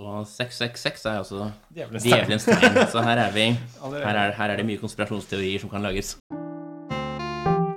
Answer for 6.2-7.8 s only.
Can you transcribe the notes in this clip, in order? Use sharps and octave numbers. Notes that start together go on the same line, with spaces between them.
E3 D4
D2 C4
F4
E3 F3 G4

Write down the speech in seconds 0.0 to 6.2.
Og 666 er altså Djevelens tegn. Så her er vi her er, her er det mye konspirasjonsteorier som kan lages.